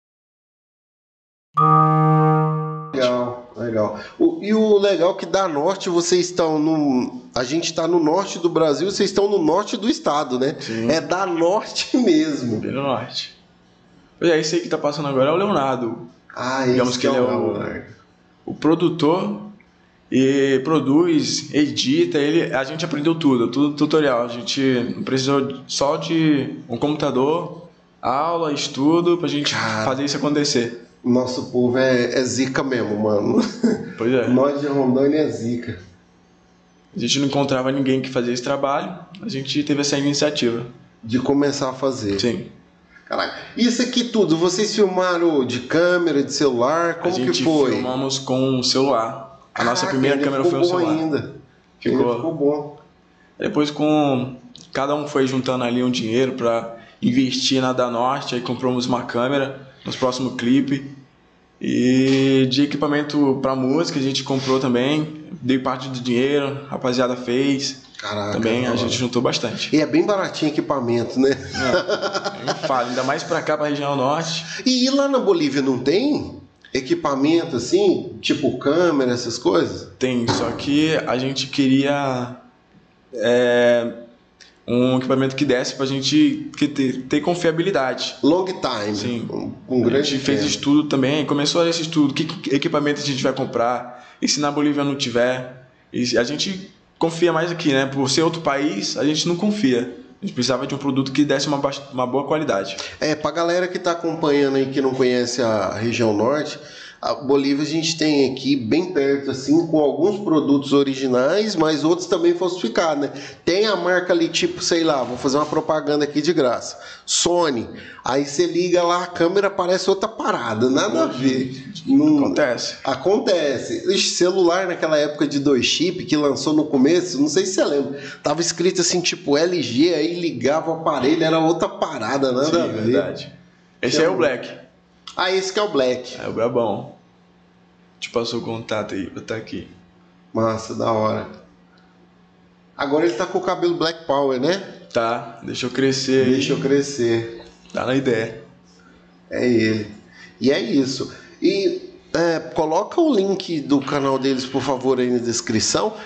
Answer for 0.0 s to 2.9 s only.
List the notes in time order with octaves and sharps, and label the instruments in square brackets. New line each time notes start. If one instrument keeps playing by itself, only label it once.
[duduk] D#3 [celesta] D6 D#6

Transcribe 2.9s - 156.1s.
legal, legal. O- e o legal é que da norte vocês estão no. A gente está no norte do Brasil, vocês estão no norte do estado, né? Sim. É da norte mesmo. Bem no norte. Pois é, esse aí que tá passando agora é o Leonardo, Ah, Digamos esse que ele é o- Leonardo. o produtor. E produz, edita, ele, a gente aprendeu tudo, tudo tutorial. A gente precisou só de um computador, aula, estudo, pra gente Cara. fazer isso acontecer. Nosso povo é, é zica mesmo, mano. Pois é. Nós de Rondônia é zica. A gente não encontrava ninguém que fazia esse trabalho, a gente teve essa iniciativa. De começar a fazer. Sim. Caraca, isso aqui tudo, vocês filmaram de câmera, de celular? Como a gente que foi? filmamos com o celular. A nossa Caraca, primeira câmera foi o bom celular. ainda. Ficou. Ainda ficou bom. Depois com cada um foi juntando ali um dinheiro para investir na da Norte, aí compramos uma câmera nos próximos clipe. E de equipamento para música a gente comprou também, dei parte do dinheiro, a rapaziada fez. Caraca. também a gente juntou bastante. E é bem baratinho equipamento, né? Nem falo, ainda mais para cá, para região norte. E lá na Bolívia não tem equipamento assim, tipo câmera, essas coisas? Tem, só que a gente queria é, um equipamento que desse pra gente que ter, ter confiabilidade. Long time. Sim. Um, um a grande gente fez estudo também, começou esse estudo, que, que equipamento a gente vai comprar, e se na Bolívia não tiver, e a gente confia mais aqui, né? Por ser outro país, a gente não confia. Gente precisava de um produto que desse uma, uma boa qualidade. É, pra galera que tá acompanhando aí que não conhece a região norte, a Bolívia a gente tem aqui bem perto, assim, com alguns produtos originais, mas outros também falsificados, né? Tem a marca ali, tipo, sei lá, vou fazer uma propaganda aqui de graça. Sony. Aí você liga lá, a câmera parece outra parada, nada a ver. Não- Acontece. Acontece. Ixi, celular naquela época de dois chip que lançou no começo, não sei se você lembra. Tava escrito assim, tipo LG, aí ligava o aparelho, era outra parada, nada Sim, a ver. verdade. Esse aí é o Black. Ah, esse que é o Black. É o Brabão. Te passou o contato aí, tá aqui. Massa, da hora. Agora ele tá com o cabelo Black Power, né? Tá, deixa eu crescer aí. Deixa eu crescer. Tá na ideia. É ele. E é isso. E é, coloca o link do canal deles, por favor, aí na descrição.